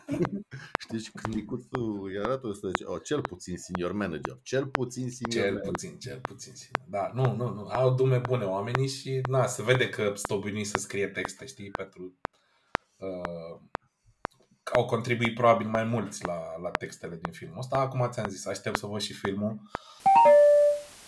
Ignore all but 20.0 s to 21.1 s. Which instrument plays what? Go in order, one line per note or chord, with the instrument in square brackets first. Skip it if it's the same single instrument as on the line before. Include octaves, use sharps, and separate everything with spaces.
[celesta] G5
A#5
D5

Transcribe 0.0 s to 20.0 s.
Știi, și când micuțul îi arată, o să zice, oh, cel puțin senior manager, cel puțin senior Cel manager. puțin, cel puțin. sigur. Da, nu, nu, nu. Au dume bune oamenii și na, se vede că sunt obișnuiți să scrie texte, știi, pentru... Uh, au contribuit probabil mai mulți la, la textele din filmul ăsta. Acum ți-am zis, aștept să văd și filmul